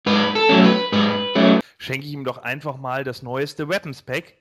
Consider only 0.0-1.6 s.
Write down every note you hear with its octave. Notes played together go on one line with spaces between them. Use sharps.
G#2 B4
A4
F#3 A3 C#4
B4
G#2 B4
F#3 A3 C#4